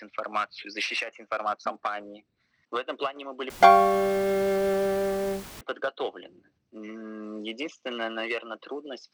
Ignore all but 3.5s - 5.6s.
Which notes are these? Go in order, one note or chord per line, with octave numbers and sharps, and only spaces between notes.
G3 F5 G5 C#6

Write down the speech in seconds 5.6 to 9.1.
подготовлены. Единственная, наверное, трудность